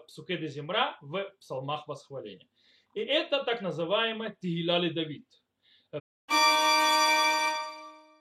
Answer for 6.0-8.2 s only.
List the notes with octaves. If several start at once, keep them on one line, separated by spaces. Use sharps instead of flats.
D#4 D6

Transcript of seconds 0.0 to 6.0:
Псукеде Земра в псалмах восхваления. И это так называемый Тигиляли Давид. Э,